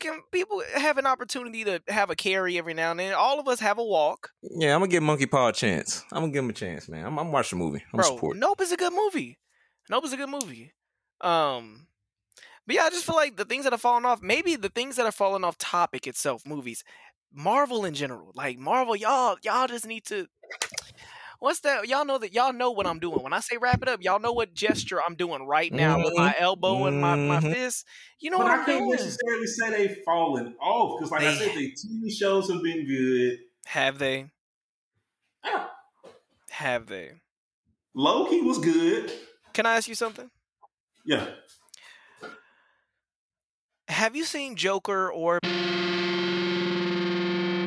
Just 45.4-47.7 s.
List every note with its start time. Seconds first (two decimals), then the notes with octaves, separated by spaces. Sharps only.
45.44 F#3 F4